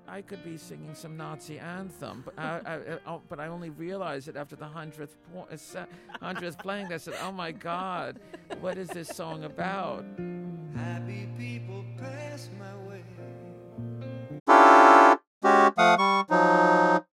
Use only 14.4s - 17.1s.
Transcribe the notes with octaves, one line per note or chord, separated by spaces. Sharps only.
C#4 D4 E4 F4 G4 A4
G#3 C#4 F#4 G4
F3 A3 F5 F#5 D#6
G3 C#6
F3 F#3 D#4